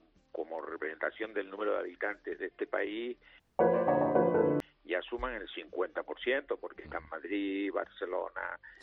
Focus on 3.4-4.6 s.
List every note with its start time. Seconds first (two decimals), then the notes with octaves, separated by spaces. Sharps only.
3.59 F3 B4 C#5
3.73 C5 D5
3.87 D3 C#5 D#5
4.01 C#5 D#5
4.15 F3 B4 C#5
4.34 A4 B4
4.43 D3